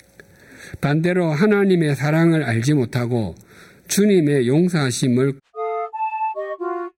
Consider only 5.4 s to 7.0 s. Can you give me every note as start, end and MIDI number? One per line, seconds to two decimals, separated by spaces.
5.55 5.85 69
5.55 5.85 77
5.55 5.85 87
5.93 6.31 81
6.35 6.52 67
6.35 6.52 75
6.35 6.52 85
6.59 6.85 65
6.59 6.85 66